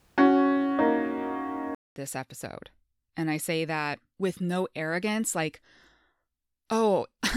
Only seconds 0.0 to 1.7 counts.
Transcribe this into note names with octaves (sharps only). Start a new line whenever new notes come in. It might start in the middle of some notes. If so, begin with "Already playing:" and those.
C#4 F#4
A#3 D#4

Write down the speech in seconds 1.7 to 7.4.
this episode. And I say that with no arrogance, like, oh,